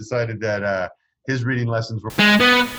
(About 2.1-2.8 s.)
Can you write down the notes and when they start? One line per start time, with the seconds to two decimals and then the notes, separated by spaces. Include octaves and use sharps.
2.19 G#3
2.40 B3